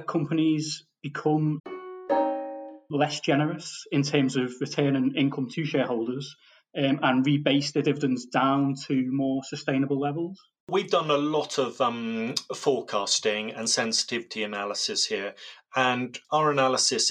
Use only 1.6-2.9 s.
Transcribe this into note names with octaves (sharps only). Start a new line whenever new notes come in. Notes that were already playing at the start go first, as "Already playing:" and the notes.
F#4
C4 D#4 C#5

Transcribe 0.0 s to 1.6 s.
companies become